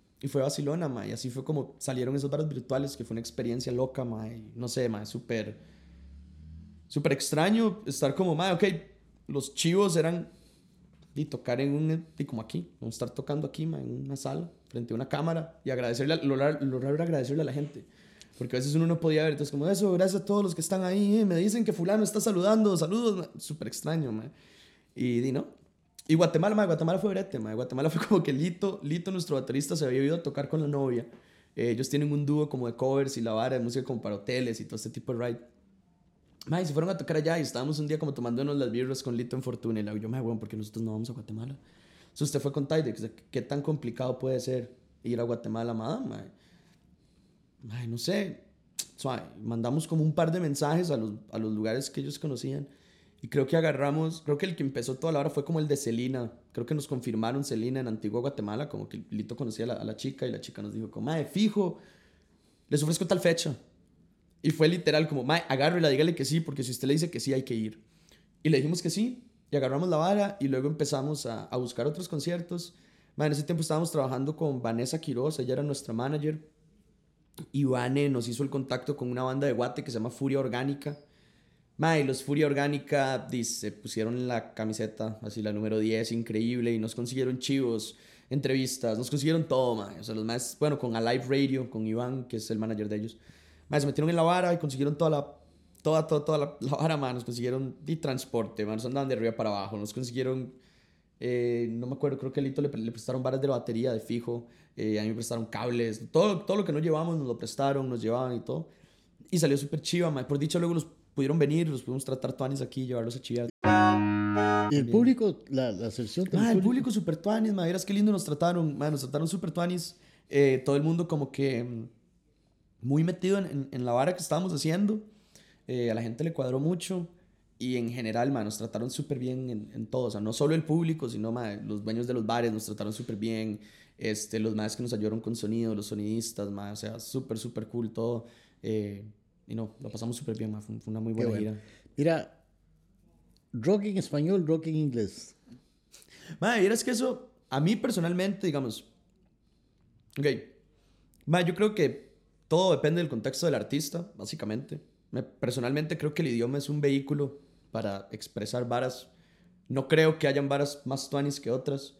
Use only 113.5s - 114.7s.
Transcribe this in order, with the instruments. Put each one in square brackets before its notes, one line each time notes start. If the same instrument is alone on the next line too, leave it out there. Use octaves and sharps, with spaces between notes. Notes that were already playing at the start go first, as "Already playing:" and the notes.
[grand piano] G#2 [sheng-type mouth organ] F#4 C#5 F#5
[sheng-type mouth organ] G#4 D#5 F#5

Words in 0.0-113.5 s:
Y fue Barcelona, ma, y así fue como salieron esos bares virtuales, que fue una experiencia loca, ma, y no sé, ma, súper, súper extraño estar como, ma, ok, los chivos eran y tocar en un, y como aquí, vamos a estar tocando aquí, ma, en una sala, frente a una cámara, y agradecerle, lo, lo raro era agradecerle a la gente. Porque a veces uno no podía ver, entonces como eso, gracias a todos los que están ahí, eh, me dicen que fulano está saludando, saludos, súper extraño, ma. Y, y no, y Guatemala, ma, Guatemala fue brete, ma. Guatemala fue como que Lito, Lito, nuestro baterista, se había ido a tocar con la novia. Eh, ellos tienen un dúo como de covers y la vara de música como para hoteles y todo este tipo de ride. Ma, y se fueron a tocar allá y estábamos un día como tomándonos las birras con Lito en Fortuna. Y le digo yo, ma, bueno, porque nosotros no vamos a Guatemala? Entonces usted fue con Tidex, ¿qué tan complicado puede ser ir a Guatemala, ma? No sé. mandamos como un par de mensajes a los, a los lugares que ellos conocían. Y creo que agarramos, creo que el que empezó toda la hora fue como el de Celina. Creo que nos confirmaron Celina en Antigua Guatemala, como que Lito conocía a la, chica y la chica nos dijo como, mae, fijo, les ofrezco tal fecha. Y fue literal como, mae, agárrela, dígale que sí, porque si usted le dice que sí, hay que ir. Y le dijimos que sí, y agarramos la vara y luego empezamos a, a buscar otros conciertos. En ese tiempo estábamos trabajando con Vanessa Quiroz, ella era nuestra manager. Y Vane nos hizo el contacto con una banda de Guate que se llama Furia Orgánica Mae, los Furia Orgánica dice, pusieron la camiseta, así la número 10, increíble, y nos consiguieron chivos, entrevistas, nos consiguieron todo, mae. O sea, los más, bueno, con Alive Radio, con Iván, que es el manager de ellos. Mae, se metieron en la vara y consiguieron toda la, toda, toda, toda la, vara, mae. Nos consiguieron de transporte, mae. Nos andaban de arriba para abajo, nos consiguieron, eh, no me acuerdo, creo que a Lito le, prestaron varas de la batería de fijo, eh, a mí me prestaron cables, todo, todo lo que no llevamos nos lo prestaron, nos llevaban y todo. Y salió súper chiva, mae. Por dicho, luego los pudieron venir, los pudimos tratar tuanis aquí, llevarlos a chillar.